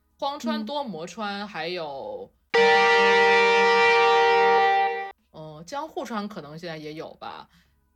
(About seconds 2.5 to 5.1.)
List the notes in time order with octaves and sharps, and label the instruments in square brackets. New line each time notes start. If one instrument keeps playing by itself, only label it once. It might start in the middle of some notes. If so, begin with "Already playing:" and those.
[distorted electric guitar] G4 D5 [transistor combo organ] A#4